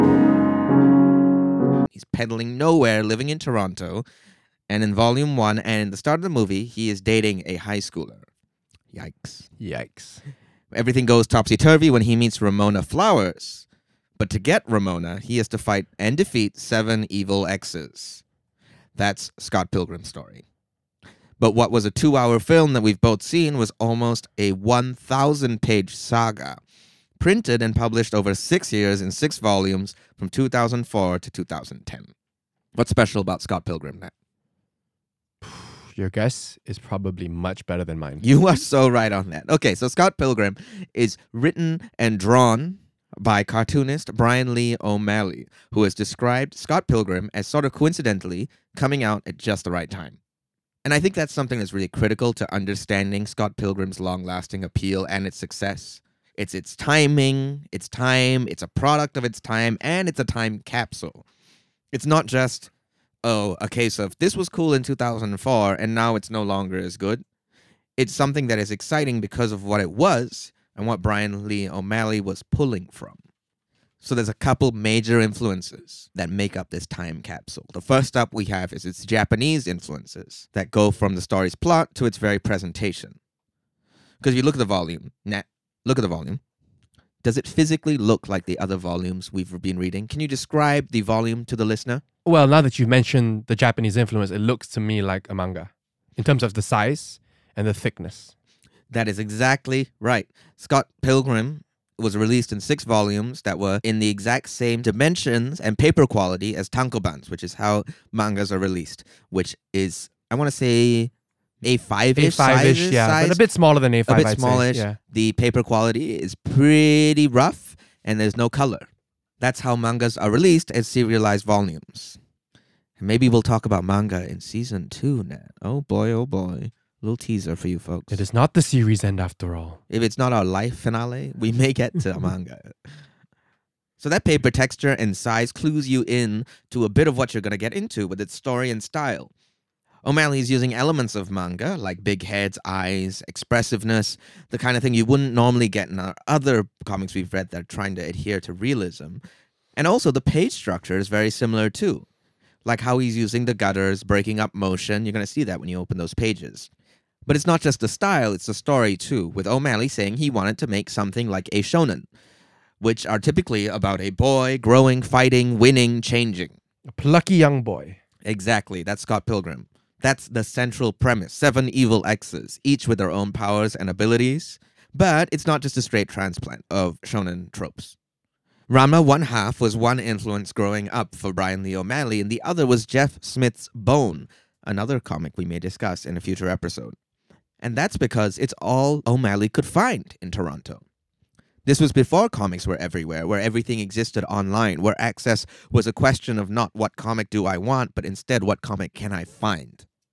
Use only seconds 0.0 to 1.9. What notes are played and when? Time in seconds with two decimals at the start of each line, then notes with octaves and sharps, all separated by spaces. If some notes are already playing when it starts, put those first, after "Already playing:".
Already playing: F#2 C#3 G#3 B3 D#4
0.68 C#3 F#3 C#4
1.60 C#3 F#3 B3